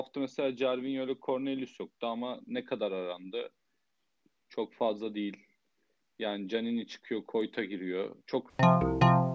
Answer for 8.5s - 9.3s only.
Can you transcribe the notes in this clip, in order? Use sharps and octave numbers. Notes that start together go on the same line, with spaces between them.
C3 F3
C2
C3 F3